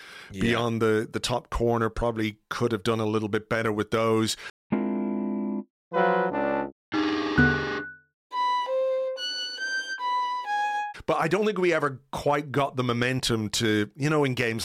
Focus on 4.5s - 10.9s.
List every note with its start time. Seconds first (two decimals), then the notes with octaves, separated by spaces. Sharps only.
4.72 G#3 C4 D4 E4 F4 A#4
5.92 F3 F#3 F4 B4
6.31 C#2 D4
6.94 D4 D#4 G4 G#4
7.38 E2 D3 B3 F#6
8.33 B5
8.69 C5
9.18 F#6
9.60 G6
10.01 B5
10.47 G#5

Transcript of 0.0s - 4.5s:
Yeah. beyond the, the top corner. Probably could have done a little bit better with those.